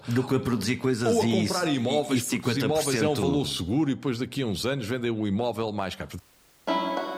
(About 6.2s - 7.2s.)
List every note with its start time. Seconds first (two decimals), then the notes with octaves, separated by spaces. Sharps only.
6.67 F#3 C#4 E4
6.97 F#4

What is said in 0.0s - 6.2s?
Do que a produzir coisas ou a e, comprar imóveis, e, e porque os imóveis é um valor seguro e depois daqui a uns anos vendem o imóvel mais caro.